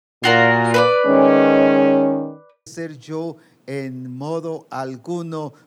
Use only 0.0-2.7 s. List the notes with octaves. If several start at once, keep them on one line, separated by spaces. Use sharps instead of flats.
A#2 F4 F#4 A#4
B4 C5 D5
D#3 G#3 C#4